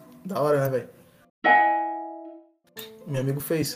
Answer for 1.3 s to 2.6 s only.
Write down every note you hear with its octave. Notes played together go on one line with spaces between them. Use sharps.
E4 D#5 F#5 G#5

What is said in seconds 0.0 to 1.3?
da hora, né, velho?